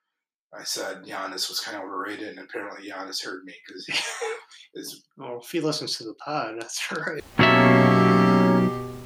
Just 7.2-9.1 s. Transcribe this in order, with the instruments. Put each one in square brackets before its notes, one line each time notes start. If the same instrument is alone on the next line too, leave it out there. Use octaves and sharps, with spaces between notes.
[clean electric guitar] B1 F#3 E5 [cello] B2 G4 [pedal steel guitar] A#3 C#4 A4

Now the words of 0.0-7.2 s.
I said Giannis was kind of overrated, and apparently Giannis heard me because it's Well, if he listens to the pod, that's right.